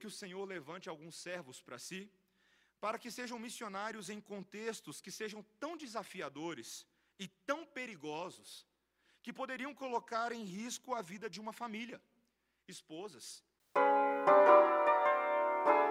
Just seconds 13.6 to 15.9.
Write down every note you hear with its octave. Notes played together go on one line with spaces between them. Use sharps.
G#3 C#4 B4
G3 C4 D4 G4
D4 E4 F#4 A#4
D5 A#5
C5
A3 D4 E4 G#4